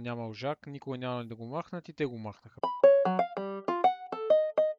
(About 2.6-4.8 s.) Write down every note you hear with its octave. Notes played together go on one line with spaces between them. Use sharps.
B5
C#5
F#3
F5
G3
F4
F#5
A4
D#5
D#5